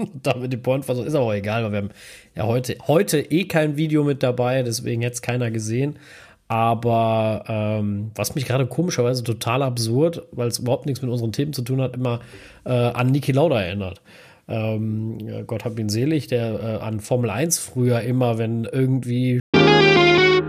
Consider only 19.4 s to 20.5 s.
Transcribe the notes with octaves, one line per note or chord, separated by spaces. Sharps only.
D#2 D#3 G#3 C#4 F4 G4
G#4
G4
F4
F#4